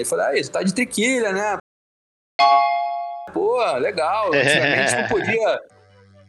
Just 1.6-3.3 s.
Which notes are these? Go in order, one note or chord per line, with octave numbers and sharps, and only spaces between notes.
F5 G#5 C#6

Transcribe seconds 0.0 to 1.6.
Falei, ah, você tá de triquilha, né?